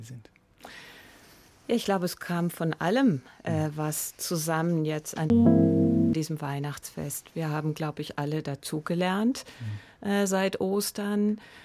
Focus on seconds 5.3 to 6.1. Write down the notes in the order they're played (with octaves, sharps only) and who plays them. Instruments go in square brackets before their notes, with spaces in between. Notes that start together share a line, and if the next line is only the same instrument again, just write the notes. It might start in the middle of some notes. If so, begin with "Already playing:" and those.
Already playing: [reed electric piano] G2 [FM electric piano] A#3
[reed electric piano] E3 G#3 C4 E4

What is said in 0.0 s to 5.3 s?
sind? Ich glaube, es kam von allem äh, was zusammen jetzt an